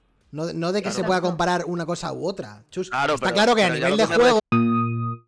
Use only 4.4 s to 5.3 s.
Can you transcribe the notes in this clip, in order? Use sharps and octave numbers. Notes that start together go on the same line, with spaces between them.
A#2 D#6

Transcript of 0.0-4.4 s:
No, no de que Claro. se pueda comparar una cosa u otra. Chus, Claro, está pero- claro que a nivel de que juego.